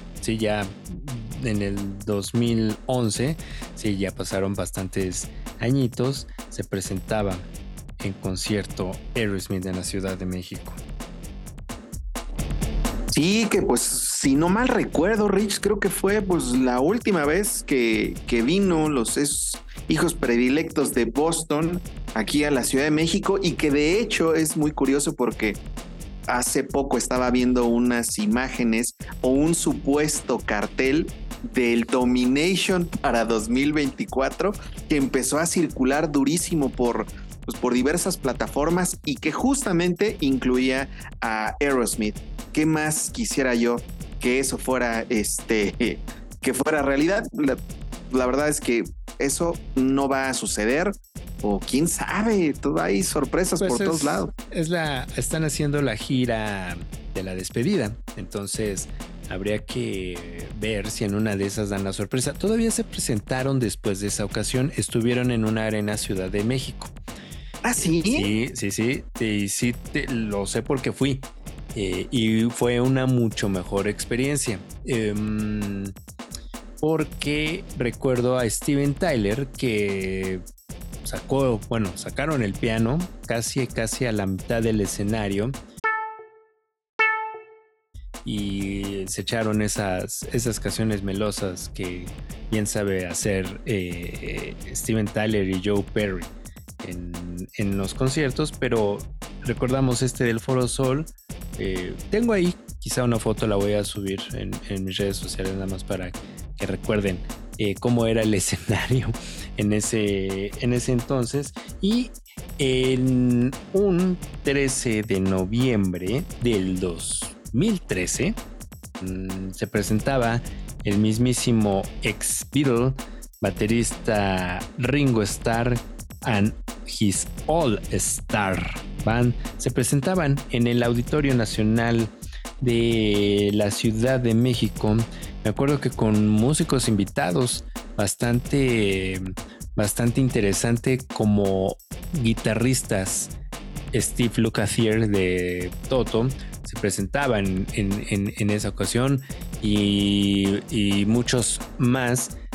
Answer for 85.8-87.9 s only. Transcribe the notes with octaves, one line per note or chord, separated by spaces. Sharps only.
A4
A4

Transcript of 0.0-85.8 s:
sí, ya en el 2011, sí, ya pasaron bastantes añitos, se presentaba en concierto Aerosmith en la Ciudad de México. Sí, que pues si no mal recuerdo, Rich, creo que fue pues la última vez que, que vino los hijos predilectos de Boston aquí a la Ciudad de México y que de hecho es muy curioso porque hace poco estaba viendo unas imágenes o un supuesto cartel del Domination para 2024 que empezó a circular durísimo por, pues, por diversas plataformas y que justamente incluía a Aerosmith. ¿Qué más quisiera yo que eso fuera este que fuera realidad? la verdad es que eso no va a suceder o quién sabe, todo hay sorpresas pues por todos lados. Es la, están haciendo la gira de la despedida, entonces habría que ver si en una de esas dan la sorpresa. Todavía se presentaron después de esa ocasión, estuvieron en una arena Ciudad de México. Ah, sí. Sí, sí, sí, sí, sí lo sé porque fui. Eh, y fue una mucho mejor experiencia. Em, porque recuerdo a Steven Tyler que sacó, bueno, sacaron el piano casi, casi a la mitad del escenario